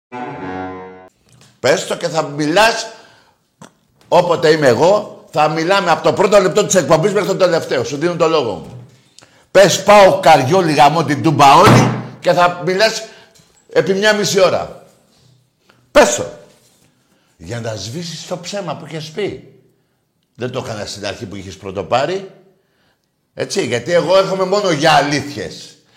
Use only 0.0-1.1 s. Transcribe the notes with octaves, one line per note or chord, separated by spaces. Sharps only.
B2
D3
C#3
E2
F#2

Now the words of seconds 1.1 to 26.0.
Πες το και θα μιλάς όποτε είμαι εγώ θα μιλάμε από το πρώτο λεπτό της εκπομπής μέχρι το τελευταίο. Σου δίνω το λόγο μου. Πες πάω καριόλι γαμό την τούμπα όλη και θα μιλάς επί μια μισή ώρα. Πες το. Για να σβήσεις το ψέμα που είχες πει. Δεν το έκανα στην αρχή που είχες πρωτοπάρει. Έτσι, γιατί εγώ έρχομαι μόνο για αλήθειες.